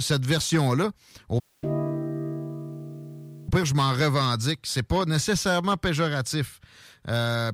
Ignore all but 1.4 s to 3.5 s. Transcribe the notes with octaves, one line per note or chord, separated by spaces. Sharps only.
D3 A#3 E4 G4 D#5